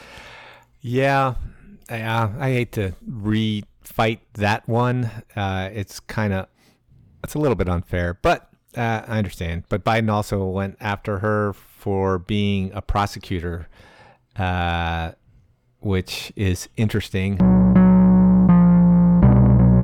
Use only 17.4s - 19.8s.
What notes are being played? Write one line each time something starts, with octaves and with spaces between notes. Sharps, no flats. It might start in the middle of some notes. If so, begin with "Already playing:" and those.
Already playing: C2 A#2 F#3
F#3
F3
C2 B2 G3
F#3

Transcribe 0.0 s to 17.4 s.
Yeah, yeah. I hate to re-fight that one. Uh, it's kind of it's a little bit unfair, but uh, I understand. But Biden also went after her for being a prosecutor, uh, which is interesting.